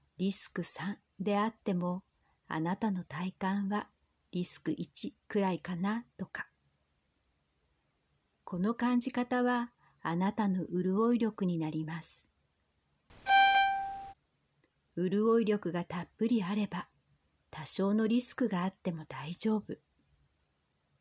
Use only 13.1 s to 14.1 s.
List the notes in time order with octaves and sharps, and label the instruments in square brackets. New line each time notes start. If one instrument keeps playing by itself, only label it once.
[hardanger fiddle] G5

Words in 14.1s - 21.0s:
潤い力がたっぷりあれば、多少のリスクがあっても大丈夫。